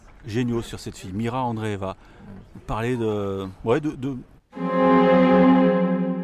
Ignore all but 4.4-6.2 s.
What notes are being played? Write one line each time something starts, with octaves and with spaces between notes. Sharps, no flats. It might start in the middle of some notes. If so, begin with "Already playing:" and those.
F3 F#3 C4 G#4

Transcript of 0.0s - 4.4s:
géniaux sur cette fille, Mira Andreeva. Vous parlez de, ouais, de